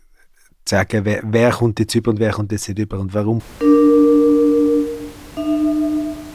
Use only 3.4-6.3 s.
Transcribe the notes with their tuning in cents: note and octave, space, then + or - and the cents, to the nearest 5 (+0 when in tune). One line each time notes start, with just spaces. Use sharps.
D4 +0 A#4 +0
D#4 -45 E5 +0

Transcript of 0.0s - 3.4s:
zu sagen, wer, wer kommt jetzt über und wer kommt jetzt nicht über und warum